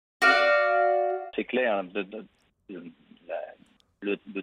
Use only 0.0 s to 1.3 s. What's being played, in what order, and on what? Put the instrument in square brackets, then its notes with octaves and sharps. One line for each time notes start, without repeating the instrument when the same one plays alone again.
[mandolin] F#4 D5 F5